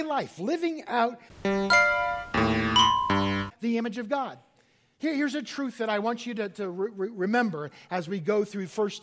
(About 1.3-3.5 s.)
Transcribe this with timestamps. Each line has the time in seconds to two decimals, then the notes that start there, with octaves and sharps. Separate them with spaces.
1.45 G3
1.70 D5 F5 B5 F6 C7
2.34 D#2 A2
2.76 B5 C6
3.10 G2